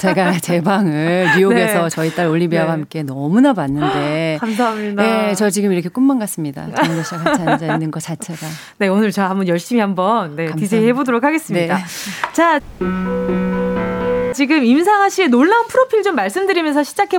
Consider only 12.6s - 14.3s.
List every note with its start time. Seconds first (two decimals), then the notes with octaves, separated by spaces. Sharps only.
12.81 F#3
13.05 B3
13.28 F#3
13.52 B3
13.76 A2
14.00 B3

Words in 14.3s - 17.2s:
지금 임상아 씨의 놀라운 프로필 좀 말씀드리면서 시작해